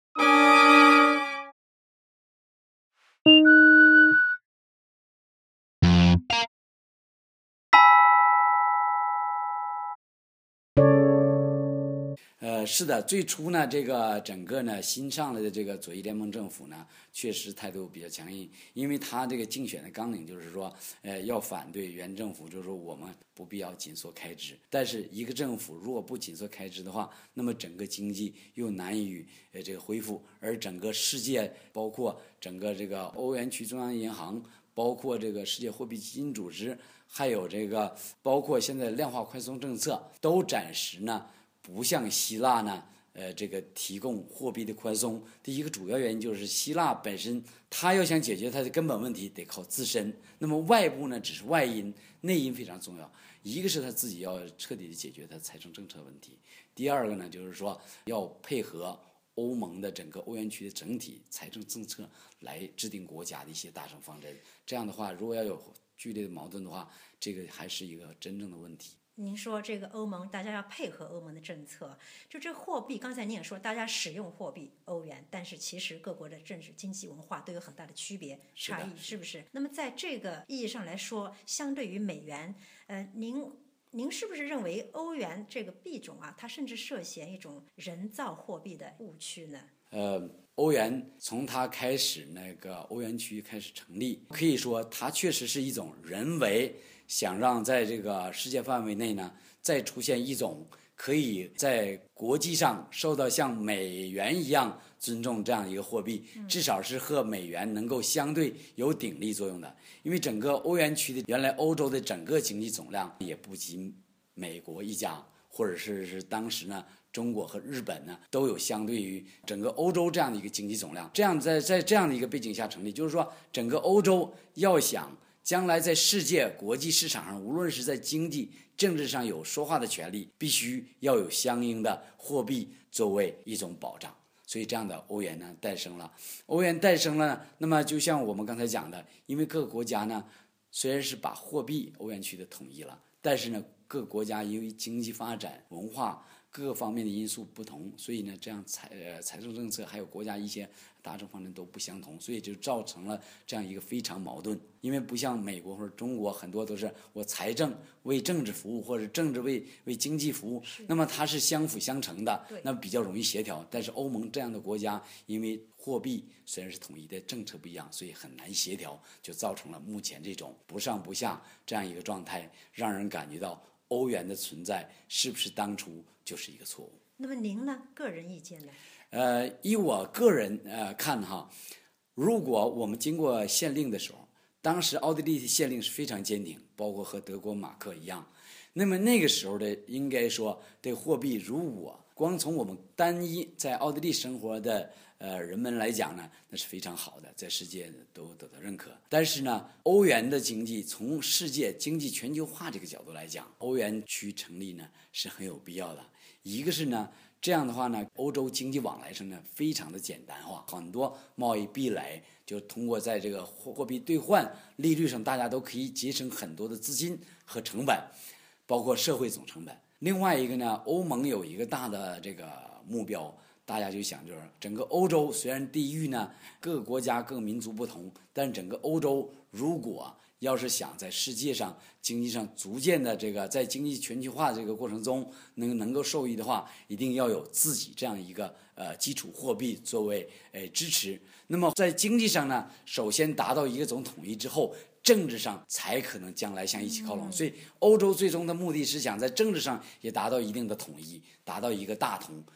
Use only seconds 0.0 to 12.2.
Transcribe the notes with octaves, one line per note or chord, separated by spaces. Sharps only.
C#4 D4 A#4 G#5 D6 D#6
D#4 F7
F#6
F2
F5 A#5
G#5 A5 B5 E6 B6
C#3 D4 A4 C#5 D5